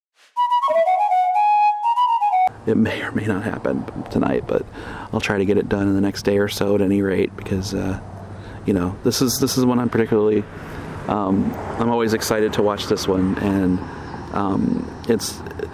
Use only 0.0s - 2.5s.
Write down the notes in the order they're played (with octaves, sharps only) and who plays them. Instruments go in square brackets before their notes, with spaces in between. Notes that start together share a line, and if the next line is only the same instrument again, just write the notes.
[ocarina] B5
B5
C#6
D#5
E5
F#5
G#5
F#5
G#5
A#5
B5
A#5
G#5
F#5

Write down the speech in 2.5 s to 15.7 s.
It may or may not happen tonight, but I'll try to get it done in the next day or so at any rate because uh, you know this is this is one I'm particularly um, I'm always excited to watch this one, and um, it's